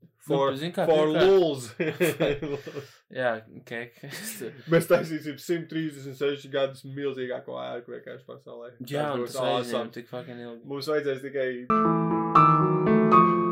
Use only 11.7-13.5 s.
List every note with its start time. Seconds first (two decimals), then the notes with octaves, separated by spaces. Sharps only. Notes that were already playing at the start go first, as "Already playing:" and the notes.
Already playing: A3 D6 E6
11.85 E3
12.11 E3
12.35 D#3 D6 E6
12.61 F#3
12.86 A3
13.12 F3 C#6 D#6